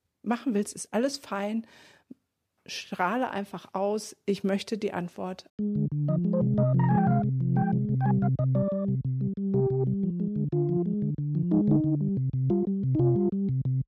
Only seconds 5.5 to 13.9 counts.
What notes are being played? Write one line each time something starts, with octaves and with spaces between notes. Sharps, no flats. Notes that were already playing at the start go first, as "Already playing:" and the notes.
G#3
D3
D3
F3 D#5
G#3
C5
C3
C3 D#5
F3
A#5
G#3 G#5
G5
C3 F5
C3
F3
G#3 G5
C3
C3
G5
G3 G#5
C3 F5
C3 D#5
G3 D5
G3
C3
C3
G3
G3
C3 G4
C3
G3
F3
G#3
D3
D3 F4
F3
G#3
D3
D3
F3
G#3 D#4
D3 D#4
D3
G3
C3
C3
G3 F4
G3
C3
D#4
C3 F4
G3
G3
C3
C3